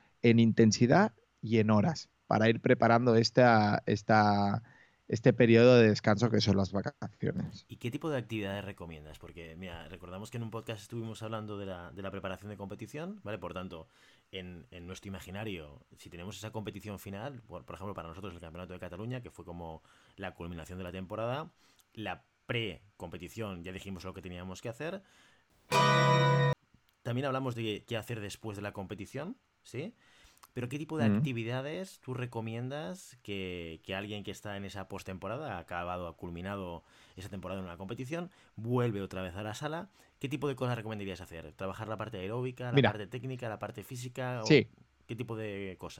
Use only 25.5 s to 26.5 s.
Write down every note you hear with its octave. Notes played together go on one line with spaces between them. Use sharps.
C#2 F3 E4 B4 D#5 B5 D6 A#6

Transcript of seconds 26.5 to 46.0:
también hablamos de qué hacer después de la competición, ¿sí? Pero ¿qué tipo de actividades tú recomiendas que, alguien que está en esa postemporada, ha acabado, ha culminado esa temporada en una competición, vuelve otra vez a la sala? ¿Qué tipo de cosas recomendarías hacer? ¿Trabajar la parte aeróbica, la parte técnica, la parte física? Sí. ¿Qué tipo de cosas?